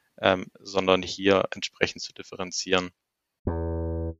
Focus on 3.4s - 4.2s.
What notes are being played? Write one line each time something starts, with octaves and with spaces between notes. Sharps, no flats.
E2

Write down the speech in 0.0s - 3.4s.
ähm, sondern hier entsprechend zu differenzieren.